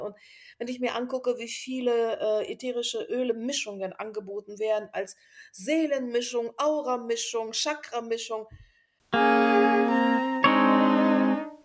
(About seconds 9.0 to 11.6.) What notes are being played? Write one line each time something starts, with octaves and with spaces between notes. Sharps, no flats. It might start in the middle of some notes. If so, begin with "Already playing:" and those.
A#3 C#4 G#4
C4 A#5
G#3 C4 D4 D#4 C#5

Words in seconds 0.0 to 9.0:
Und wenn ich mir angucke, wie viele äh, ätherische Öle Mischungen angeboten werden als Seelenmischung, Aura-Mischung, Chakra-Mischung,